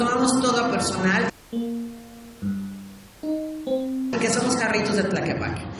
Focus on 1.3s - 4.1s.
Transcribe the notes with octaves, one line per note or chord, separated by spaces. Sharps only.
A#3
G2
D#4
C4